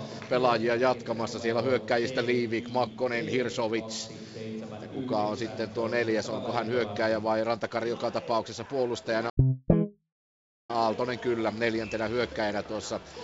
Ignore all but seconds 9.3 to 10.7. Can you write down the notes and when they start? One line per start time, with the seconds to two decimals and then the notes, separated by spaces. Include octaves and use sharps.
9.39 C3
9.70 E3 G#3